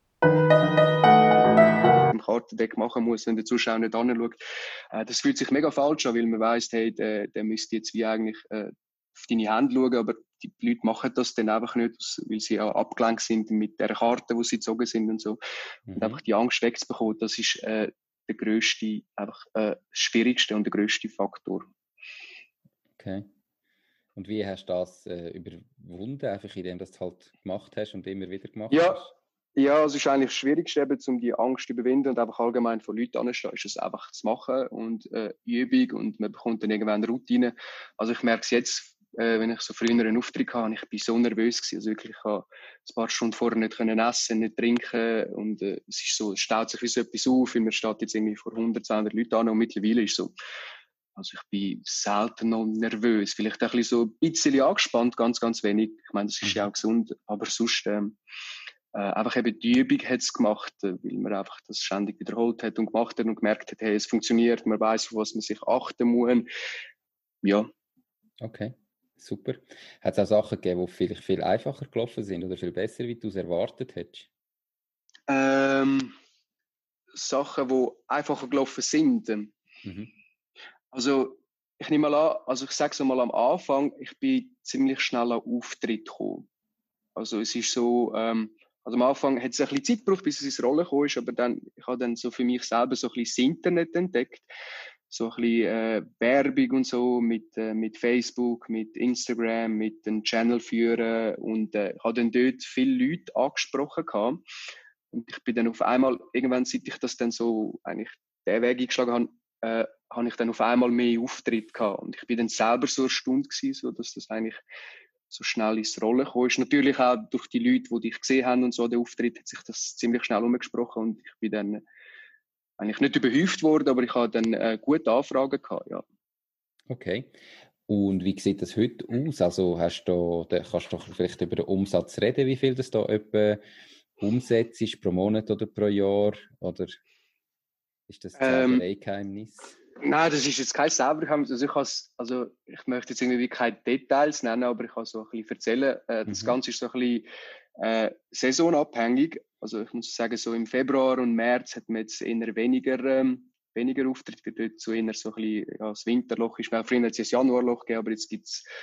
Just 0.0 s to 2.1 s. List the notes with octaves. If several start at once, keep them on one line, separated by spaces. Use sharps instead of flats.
D#3 B4
D#5
D#3
D#5
A3 F#5
F#5
A1
E5
F#1 F#5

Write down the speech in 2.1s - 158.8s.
dem Kartendeck machen muss, wenn der Zuschauer nicht anschaut. Äh, das fühlt sich mega falsch an, weil man weiss, hey, der, der müsste jetzt wie eigentlich äh, auf deine Hände schauen, aber die Leute machen das dann einfach nicht, weil sie auch abgelenkt sind mit der Karte, wo sie gezogen sind und so. Mhm. Und einfach die Angst wegzubekommen, das ist äh, der grösste, einfach äh, schwierigste und der grösste Faktor. Okay. Und wie hast du das äh, überwunden, einfach indem du das halt gemacht hast und immer wieder gemacht ja. hast? Ja, es ist eigentlich das Schwierigste, eben, um die Angst zu überwinden und einfach allgemein von Leuten anzustehen, ist es einfach zu machen und äh, Übung und man bekommt dann irgendwann eine Routine. Also ich merke es jetzt, äh, wenn ich so früher einen Auftritt hatte, ich bin so nervös gewesen, also wirklich, ich habe ein paar Stunden vorher nicht können essen, nicht trinken und äh, es ist so, es staut sich wie so etwas auf, weil man steht jetzt irgendwie vor 100, 200 Leuten an und mittlerweile ist so, also ich bin selten noch nervös, vielleicht ein bisschen so ein bisschen angespannt, ganz, ganz wenig. Ich meine, das ist ja mhm. auch gesund, aber sonst ähm, äh, einfach eben die Übung hat es gemacht, äh, weil man einfach das ständig wiederholt hat und gemacht hat und gemerkt hat, hey, es funktioniert, man weiß, auf was man sich achten muss. Ja. Okay, super. Hat es auch Sachen gegeben, die vielleicht viel einfacher gelaufen sind oder viel besser, wie du es erwartet hättest? Ähm, Sachen, die einfacher gelaufen sind. Mhm. Also, ich nehme mal an, also ich sage es mal am Anfang, ich bin ziemlich schnell an Auftritt gekommen. Also es ist so, ähm, also am Anfang hat es ein bisschen Zeit gebraucht, bis es ins Rollen gekommen ist, aber dann, ich habe dann so für mich selber so ein bisschen das Internet entdeckt. So ein bisschen äh, Werbung und so mit, äh, mit Facebook, mit Instagram, mit den Channel führen und äh, ich habe dann dort viele Leute angesprochen gehabt. Und ich bin dann auf einmal, irgendwann, seit ich das dann so eigentlich den Weg eingeschlagen habe, äh, habe ich dann auf einmal mehr Auftritt gehabt. Und ich bin dann selber so erstaunt gewesen, so, dass das eigentlich so schnell ins Rollen kam. Ist natürlich auch durch die Leute, die dich gesehen haben und so, der Auftritt hat sich das ziemlich schnell umgesprochen und ich bin dann eigentlich nicht überhäuft worden, aber ich habe dann äh, gute Anfragen gehabt, ja. Okay. Und wie sieht das heute aus? Also hast du, da kannst du vielleicht über den Umsatz reden, wie viel das da etwa umsetzt pro Monat oder pro Jahr? Oder ist das ähm, Geheimnis? Nein, das ist jetzt kein selber. Also ich, has, also ich möchte jetzt irgendwie keine Details nennen, aber ich kann so ein bisschen erzählen. Äh, das mhm. Ganze ist so ein bisschen äh, saisonabhängig. Also ich muss sagen, so im Februar und März hat man jetzt eher weniger, ähm, weniger Auftritte, weil dort so eher so ein bisschen ja, das Winterloch ist. Früher hat es ein Januarloch gegeben, aber jetzt gibt es